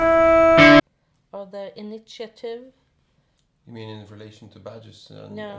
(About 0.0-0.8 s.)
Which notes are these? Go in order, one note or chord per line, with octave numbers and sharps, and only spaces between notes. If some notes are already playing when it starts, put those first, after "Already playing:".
Already playing: E4
D3